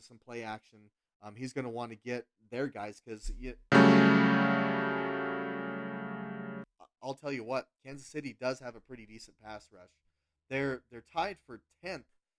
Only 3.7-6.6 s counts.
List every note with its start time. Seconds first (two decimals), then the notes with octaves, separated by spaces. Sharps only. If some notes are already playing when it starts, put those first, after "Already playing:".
3.72 C#3 F#3 G3 A3 C#4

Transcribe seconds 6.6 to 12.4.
I'll tell you what, Kansas City does have a pretty decent pass rush. They're they're tied for tenth